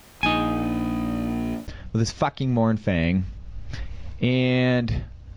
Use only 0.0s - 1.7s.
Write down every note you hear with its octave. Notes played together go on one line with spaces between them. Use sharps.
A#1 D#4 G#5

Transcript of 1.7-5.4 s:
with his fucking Mournfang, and